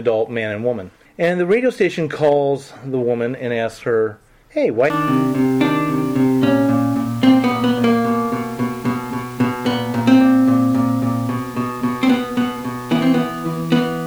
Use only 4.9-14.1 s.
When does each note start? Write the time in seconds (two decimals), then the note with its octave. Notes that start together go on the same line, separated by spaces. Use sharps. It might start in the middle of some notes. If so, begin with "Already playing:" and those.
Already playing: D#3 D4
5.08 C3
5.35 C3
5.60 D#3 D4
5.88 C3
6.16 C3
6.42 A#2 C#4
6.69 A#2
6.96 A#2
7.23 A#2 C4
7.44 B3
7.51 A#2
7.64 B3
7.77 A#2
7.84 A#3
8.04 B2
8.32 B2
8.59 B2
8.85 B2
9.13 B2
9.40 B2
9.66 A#2 B3
9.94 A#2
10.07 C4
10.20 A#2
10.47 A#2
10.75 A#2
11.02 A#2
11.29 B2
11.56 B2
11.83 B2
12.03 C4
12.09 B2 B3
12.37 B2 B3
12.65 B2
12.91 E3 B3
13.02 C4
13.14 E3 B3
13.46 E3
13.72 E3 B3